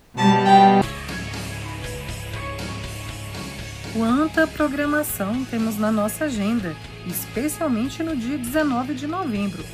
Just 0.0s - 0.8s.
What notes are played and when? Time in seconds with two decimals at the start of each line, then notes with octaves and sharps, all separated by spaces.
0.17 B2 G3 A5
0.45 G5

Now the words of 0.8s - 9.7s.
Quanta programação temos na nossa agenda, especialmente no dia 19 de novembro.